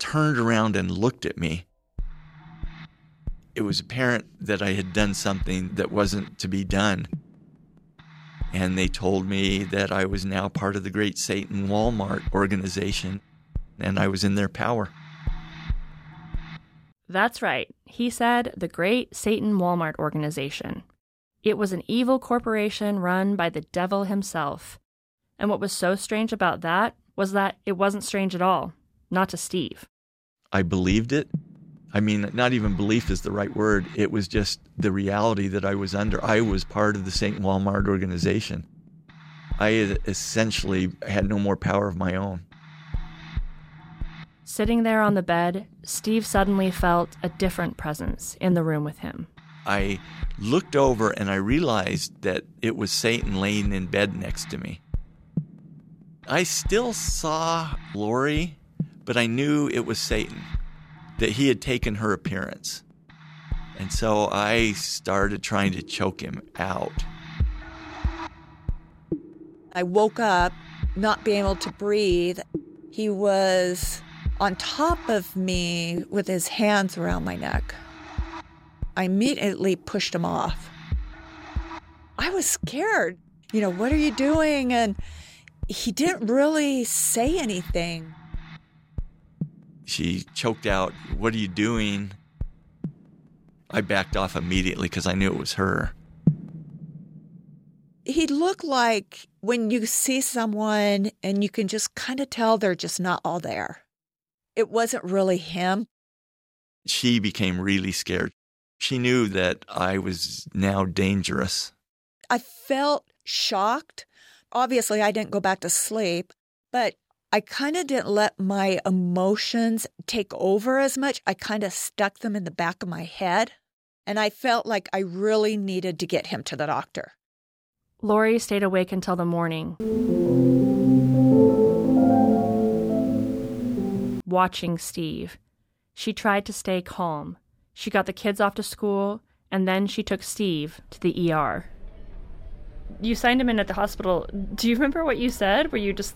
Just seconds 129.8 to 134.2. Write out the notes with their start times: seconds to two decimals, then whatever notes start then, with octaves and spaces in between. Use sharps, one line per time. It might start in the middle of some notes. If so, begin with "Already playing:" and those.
Already playing: A3
129.91 E2
130.08 F3
130.26 C3 B4
130.44 C4
130.61 G3
130.79 C3
130.96 C3
131.13 C4
131.31 A2 A4
131.49 A3 A4
131.66 E3 A4
131.84 C4 B4
131.97 F5
132.01 A2
132.10 G5
132.19 A3 F5
132.36 A2
132.54 A3
132.71 E3
132.89 C4 E5
133.07 A2
133.24 A3
133.42 B2
133.59 B3
133.77 G3
133.95 B2